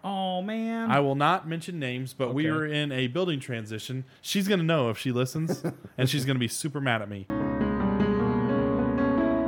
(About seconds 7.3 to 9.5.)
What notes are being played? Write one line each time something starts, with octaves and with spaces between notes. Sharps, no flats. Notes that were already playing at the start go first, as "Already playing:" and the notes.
Already playing: C#2 B2 C#4 D#4
C#2
C#2 G#3
B2 G3
B2 G#3
B2 A#3
C#2
C#4
C#2
B2 B3
B2 C#4
B2 E4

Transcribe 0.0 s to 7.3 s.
Oh man. I will not mention names, but we Okay. were in a building transition. She's going to know if she listens, and she's going to be super mad at me.